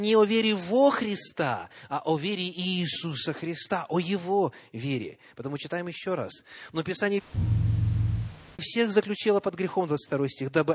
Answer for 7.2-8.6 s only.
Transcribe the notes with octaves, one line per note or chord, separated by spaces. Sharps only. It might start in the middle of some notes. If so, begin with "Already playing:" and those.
G#1 F2 A2 D#3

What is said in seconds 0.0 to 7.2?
не о вере во Христа, а о вере Иисуса Христа, о Его вере. Потому читаем еще раз. Но Писание